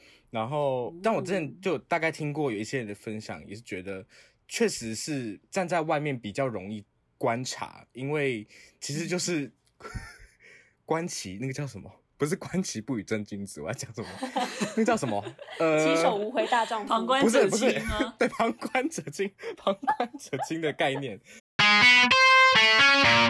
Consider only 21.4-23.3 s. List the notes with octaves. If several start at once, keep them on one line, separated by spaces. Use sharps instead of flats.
G#3
B3
C5
A3
C#4
A#2